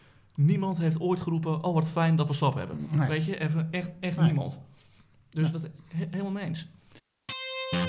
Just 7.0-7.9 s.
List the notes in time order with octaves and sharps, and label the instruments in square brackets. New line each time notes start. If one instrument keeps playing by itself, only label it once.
[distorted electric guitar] C5
[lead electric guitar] F2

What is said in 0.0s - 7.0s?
Niemand heeft ooit geroepen, oh wat fijn dat we SAP hebben. Weet je, even, echt, echt niemand. Dus dat helemaal mee eens.